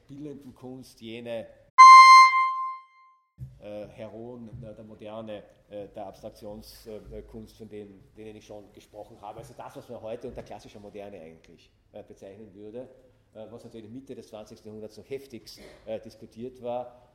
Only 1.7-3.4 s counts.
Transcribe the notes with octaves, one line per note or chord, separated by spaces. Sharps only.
C6